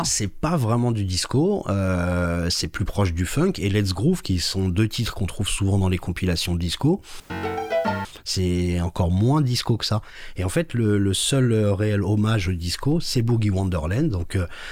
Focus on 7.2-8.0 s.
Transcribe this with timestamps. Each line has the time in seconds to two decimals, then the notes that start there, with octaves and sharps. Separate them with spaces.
7.30 F#1
7.43 A4 F#5
7.57 G5
7.70 B4 E5
7.85 G2 A#4 D#5 A5